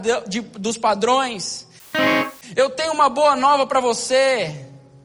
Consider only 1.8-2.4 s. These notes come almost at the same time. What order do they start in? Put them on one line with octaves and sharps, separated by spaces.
D#4 C4 G#4 C#5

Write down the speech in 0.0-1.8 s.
de dos padrões.